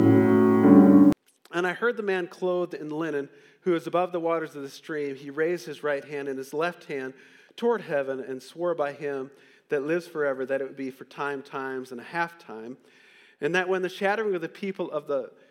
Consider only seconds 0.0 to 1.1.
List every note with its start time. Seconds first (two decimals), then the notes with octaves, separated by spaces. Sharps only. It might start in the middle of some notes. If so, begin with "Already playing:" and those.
Already playing: A2 F#3 C#4
0.63 D3 G3 C#4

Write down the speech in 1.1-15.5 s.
And I heard the man clothed in linen who was above the waters of the stream. He raised his right hand and his left hand toward heaven and swore by him that lives forever that it would be for time, times, and a half time. And that when the shattering of the people of the